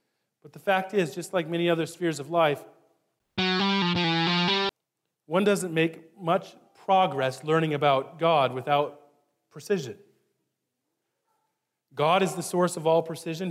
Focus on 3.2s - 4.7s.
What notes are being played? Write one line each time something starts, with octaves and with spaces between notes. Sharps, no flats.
F#3
G3
F3
F3
E3
F3
G3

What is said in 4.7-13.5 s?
one doesn't make much progress learning about God without precision. God is the source of all precision.